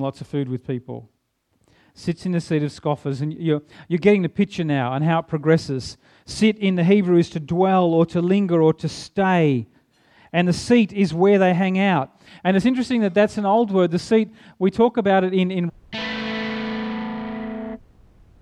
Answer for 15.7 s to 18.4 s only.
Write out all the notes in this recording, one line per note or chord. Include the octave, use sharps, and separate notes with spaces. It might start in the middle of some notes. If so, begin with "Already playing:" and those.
A3 B3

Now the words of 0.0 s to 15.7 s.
lots of food with people. Sits in the seat of scoffers, and you're, you're getting the picture now and how it progresses. Sit in the Hebrew is to dwell or to linger or to stay. And the seat is where they hang out. And it's interesting that that's an old word. The seat, we talk about it in, in